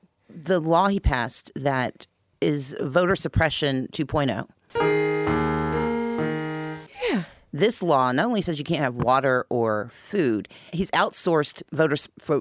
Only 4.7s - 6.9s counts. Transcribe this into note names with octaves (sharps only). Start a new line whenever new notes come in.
A#4
D#3 G#4
D#2
A#3
D#3